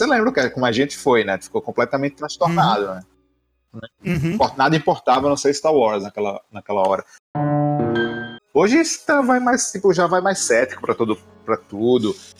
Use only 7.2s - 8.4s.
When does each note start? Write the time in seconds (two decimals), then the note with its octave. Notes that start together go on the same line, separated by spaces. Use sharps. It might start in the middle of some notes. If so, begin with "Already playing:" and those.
7.35 D3
7.79 A#2
7.95 G6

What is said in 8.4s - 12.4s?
Hoje tá, vai mais, tipo, já vai mais cético para todo para tudo.